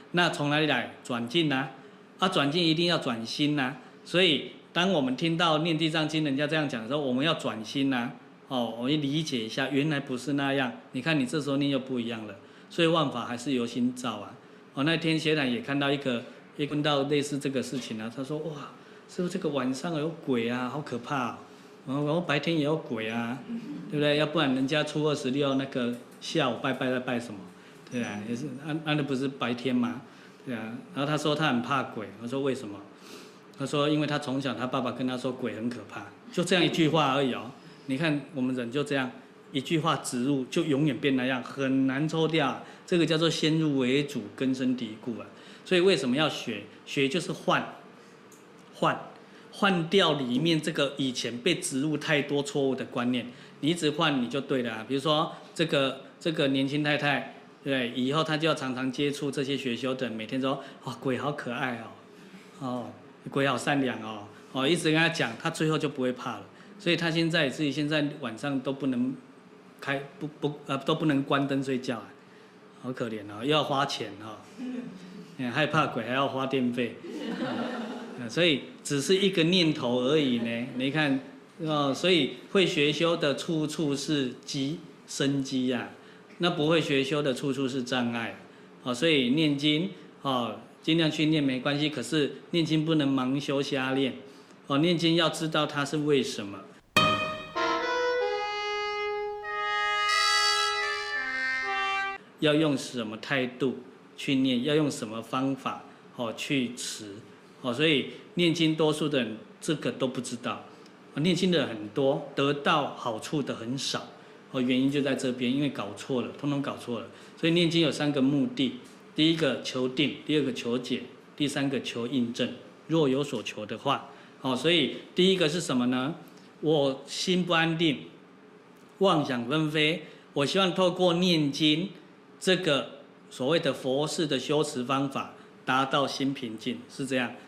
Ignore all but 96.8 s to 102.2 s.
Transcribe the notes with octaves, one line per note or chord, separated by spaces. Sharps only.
D#5
E4 F4 A#4
B4
G#4
G#4 D#5
E5
D5
C4
G4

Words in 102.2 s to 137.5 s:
要用什么态度去念，要用什么方法哦去持，哦，所以念经多数的人这个都不知道，念经的很多，得到好处的很少，哦，原因就在这边，因为搞错了，通通搞错了，所以念经有三个目的，第一个求定，第二个求解。第三个求印证，若有所求的话，哦，所以第一个是什么呢？我心不安定，妄想纷飞，我希望透过念经这个所谓的佛事的修持方法，达到心平静，是这样。